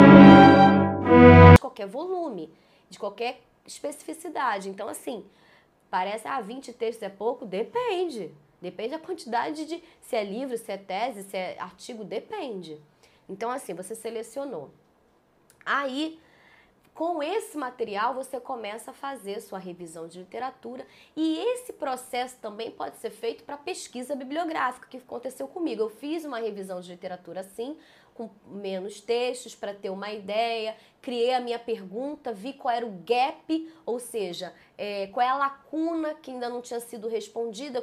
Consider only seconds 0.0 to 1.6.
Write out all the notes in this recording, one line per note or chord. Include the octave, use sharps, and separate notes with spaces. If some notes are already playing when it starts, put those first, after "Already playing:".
Already playing: G2 D3 G3 C#4 E4
G5
F#2 E3 B3 E4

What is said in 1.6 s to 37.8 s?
de qualquer volume, de qualquer especificidade. Então, assim, Parece, ah, 20 textos é pouco? Depende. Depende da quantidade de. Se é livro, se é tese, se é artigo, depende. Então, assim, você selecionou. Aí com esse material você começa a fazer sua revisão de literatura e esse processo também pode ser feito para pesquisa bibliográfica, que aconteceu comigo. Eu fiz uma revisão de literatura assim, com menos textos para ter uma ideia, criei a minha pergunta, vi qual era o gap, ou seja, é, qual é a lacuna que ainda não tinha sido respondida, eu